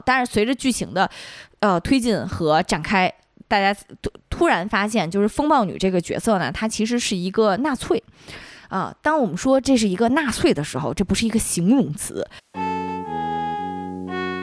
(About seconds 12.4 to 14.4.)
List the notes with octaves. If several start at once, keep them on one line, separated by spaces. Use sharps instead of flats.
F#2 A4
E2 G#4
F#2
F#4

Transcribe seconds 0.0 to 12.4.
但是随着剧情的呃推进和展开。大家都突然发现，就是风暴女这个角色呢，她其实是一个纳粹，啊，当我们说这是一个纳粹的时候，这不是一个形容词，